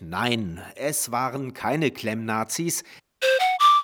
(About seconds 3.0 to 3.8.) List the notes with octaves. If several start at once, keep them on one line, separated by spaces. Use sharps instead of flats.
C5
F#5
D6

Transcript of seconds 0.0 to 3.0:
nein, es waren keine Klemmnazis,